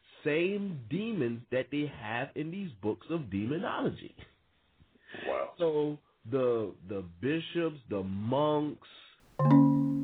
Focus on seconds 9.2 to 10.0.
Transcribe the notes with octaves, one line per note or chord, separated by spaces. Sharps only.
D3
A#3
C#4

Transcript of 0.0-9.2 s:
same demons that they have in these books of demonology. Wow. So the the bishops, the monks,